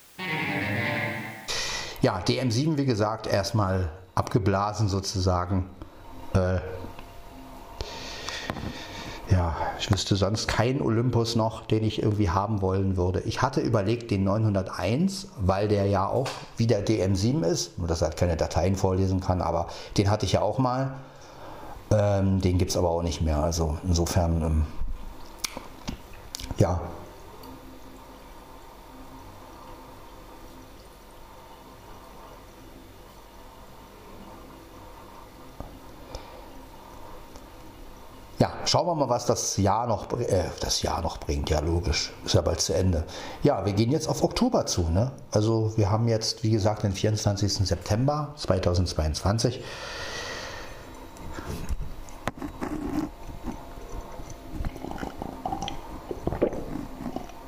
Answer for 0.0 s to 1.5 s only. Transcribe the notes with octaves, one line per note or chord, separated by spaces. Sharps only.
F#3
D#3
C#3
G2
G#2
A#2
D3
A2